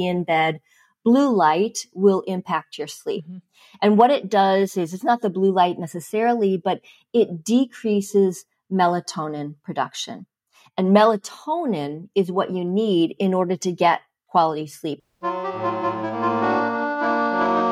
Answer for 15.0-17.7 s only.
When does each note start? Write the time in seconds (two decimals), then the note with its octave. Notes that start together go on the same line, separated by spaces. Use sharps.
15.23 F#3 F4
15.44 G4
15.54 A2
15.63 F4
15.82 A2 F4
16.03 E4
16.12 A#3
16.22 F4
16.41 D4 F#4
16.72 D4
17.01 A#3 E4
17.31 F#3
17.40 E4
17.55 D#4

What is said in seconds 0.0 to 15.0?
in bed. Blue light will impact your sleep. Mm-hmm. And what it does is it's not the blue light necessarily, but it decreases melatonin production. And melatonin is what you need in order to get quality sleep.